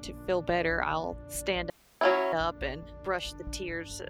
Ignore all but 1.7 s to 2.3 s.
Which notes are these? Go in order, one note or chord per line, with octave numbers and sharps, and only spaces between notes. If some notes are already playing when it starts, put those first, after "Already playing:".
F#3 C#4 E4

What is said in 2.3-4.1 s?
up and brush the tears